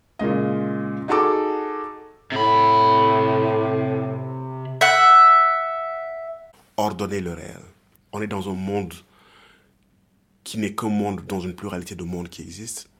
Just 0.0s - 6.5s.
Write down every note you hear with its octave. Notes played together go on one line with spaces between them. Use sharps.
A#2 C#3 G#3 D#5
D#4 F#4 G#4 A4 D6
A2 C3 B5
E5 F#5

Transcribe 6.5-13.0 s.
ordonner le réel. On est dans un monde qui n'est qu'un monde dans une pluralité de mondes qui existent,